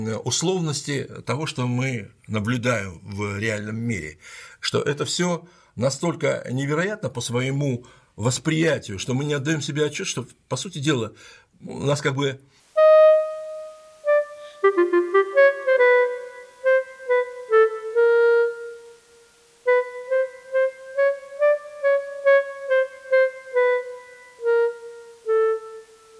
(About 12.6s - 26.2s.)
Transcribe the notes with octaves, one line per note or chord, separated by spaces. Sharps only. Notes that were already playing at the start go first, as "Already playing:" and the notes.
D#5
D5
G4
F4
F4
G4
C#5
C5
B4
C5
B4
A4
A#4
B4
C5
C5
C#5
D5
C#5
C#5
C5
C5
B4
A#4
A4